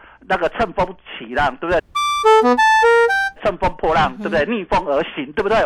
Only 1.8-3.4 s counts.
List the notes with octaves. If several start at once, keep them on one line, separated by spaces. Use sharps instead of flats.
D6
A4
B3
A5
A#4
G5